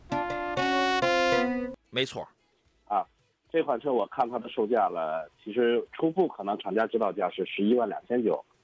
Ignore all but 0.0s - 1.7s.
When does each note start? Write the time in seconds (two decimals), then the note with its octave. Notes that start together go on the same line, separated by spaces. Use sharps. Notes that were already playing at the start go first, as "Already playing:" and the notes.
0.11 D4 F4
0.30 D4
0.57 C#4 F#4
1.02 C4 F4
1.32 B3